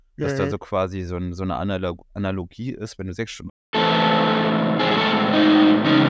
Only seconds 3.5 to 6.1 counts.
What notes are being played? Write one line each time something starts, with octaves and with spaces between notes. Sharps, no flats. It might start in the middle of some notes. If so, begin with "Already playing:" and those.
E3 A3 C4 A4
A2 G#3 C4 G#4
G#4
A4
D#4
C#3 E3 G#3 C#4 D#4